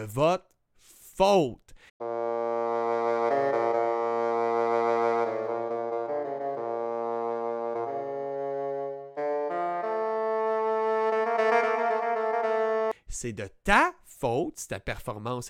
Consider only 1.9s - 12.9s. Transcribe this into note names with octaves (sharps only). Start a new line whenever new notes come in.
A#2
C#3
A#2
A#2
A2
A#2
A#2
A#2
D3
C#3
C#3
A#2
A#2
C#3
D3
F3
A3
A3
A#3
A3
A#3
A3
A#3
A3
A#3
A3
A#3
A3